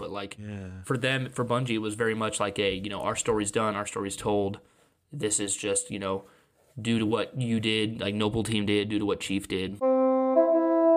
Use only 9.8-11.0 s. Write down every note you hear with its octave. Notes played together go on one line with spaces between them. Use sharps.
C4
E4
E4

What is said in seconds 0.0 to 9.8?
But like for them, for Bungie, it was very much like a you know our story's done, our story's told. This is just you know due to what you did, like Noble Team did, due to what Chief did.